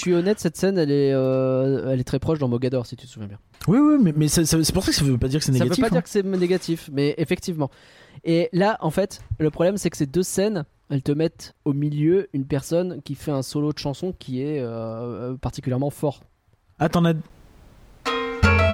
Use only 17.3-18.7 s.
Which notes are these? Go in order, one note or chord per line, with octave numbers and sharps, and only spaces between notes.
C4 A#4 D#6
F2 G#3 A4 A#4 C#5
E5